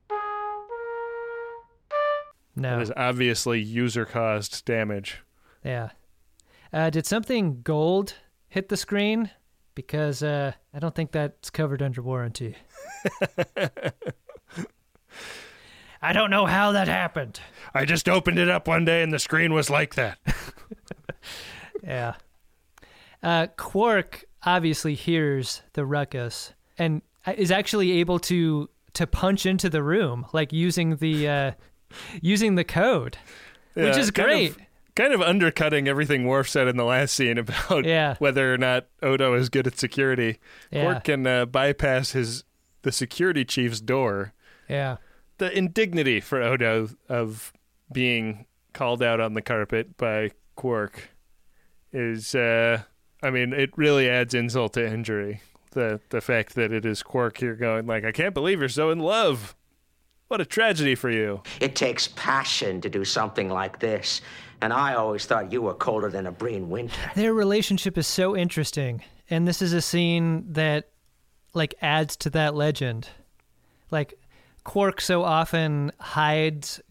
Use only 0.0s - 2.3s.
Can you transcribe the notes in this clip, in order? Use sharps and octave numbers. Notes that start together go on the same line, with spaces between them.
G#4
A#4
D5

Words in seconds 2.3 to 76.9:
No. It is obviously user caused damage. Yeah. Uh, did something gold hit the screen? Because uh, I don't think that's covered under warranty. I don't know how that happened. I just opened it up one day and the screen was like that. Yeah. Uh, Quark obviously hears the ruckus and is actually able to to punch into the room, like using the uh, using the code, which is great. of- Kind of undercutting everything Worf said in the last scene about Yeah. whether or not Odo is good at security. Yeah. Quark can uh, bypass his the security chief's door. yeah. The indignity for Odo of being called out on the carpet by Quark is, uh, I mean, it really adds insult to injury. The the fact that it is Quark here going like, I can't believe you're so in love. What a tragedy for you. It takes passion to do something like this, and I always thought you were colder than a Breen winter. Their relationship is so interesting, and this is a scene that like adds to that legend. Like Quark so often hides